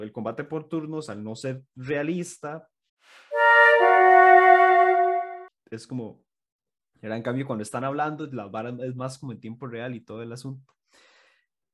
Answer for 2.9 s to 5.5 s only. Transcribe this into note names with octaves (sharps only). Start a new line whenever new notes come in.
A#4 D5 A#5
F#4 F5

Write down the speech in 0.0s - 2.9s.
El combate por turnos, al no ser realista,